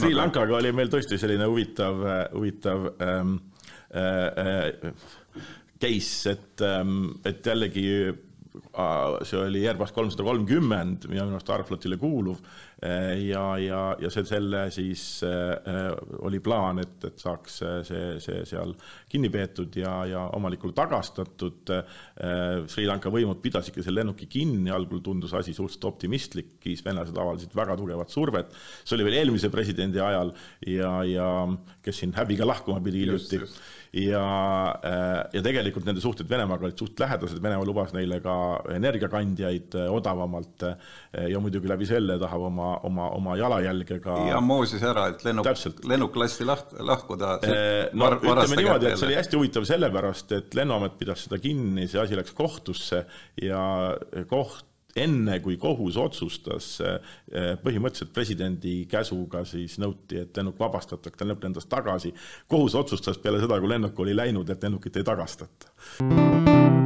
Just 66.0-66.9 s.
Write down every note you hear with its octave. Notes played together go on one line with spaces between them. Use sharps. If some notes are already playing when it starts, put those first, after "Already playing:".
Already playing: C3
E3
D4
E3
D4
C3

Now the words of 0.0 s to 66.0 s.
Sri Lankaga oli meil tõesti selline huvitav, äh, huvitav ähm, äh, case, et ähm,, et jällegi see oli Airbus kolmsada kolmkümmend, minu arust Aeroflotile kuuluv ja, ja, ja see, selle siis äh, oli plaan, et, et saaks see, see seal kinni peetud ja, ja omanikule tagastatud äh,. Sri Lanka võimud pidasidki selle lennuki kinni, algul tundus asi suhteliselt optimistlik, siis venelased avaldasid väga tugevat survet. see oli veel eelmise presidendi ajal ja, ja kes siin häbiga lahkuma pidi hiljuti ja, äh, ja tegelikult nende suhted Venemaaga olid suht lähedased, Venemaa lubas neile ka energiakandjaid äh, odavamalt äh, ja muidugi läbi selle tahab oma, oma, oma jalajälge ka ja moosis ära, et lennuk, lennuk lasti laht-, lahkuda no ütleme niimoodi, et see oli hästi huvitav sellepärast, et Lennuamet pidas seda kinni, see asi läks kohtusse ja koht enne kui kohus otsustas, eh, põhimõtteliselt presidendi käsuga siis nõuti, et lennuk vabastatakse, lennuk lendas tagasi. kohus otsustas peale seda, kui lennuk oli läinud, et lennukit ei tagastata.